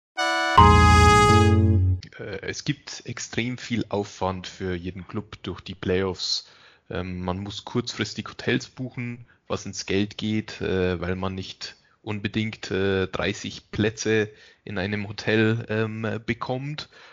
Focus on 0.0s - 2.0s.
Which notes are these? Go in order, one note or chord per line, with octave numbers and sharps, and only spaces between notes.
E4 D5 F#5
A#1 E2 G#2 G#4 A#5 C6
F#2 A2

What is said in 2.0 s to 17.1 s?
äh, es gibt extrem viel Aufwand für jeden Club durch die Playoffs. Ähm, man muss kurzfristig Hotels buchen, was ins Geld geht, äh, weil man nicht unbedingt äh, 30 Plätze in einem Hotel ähm, bekommt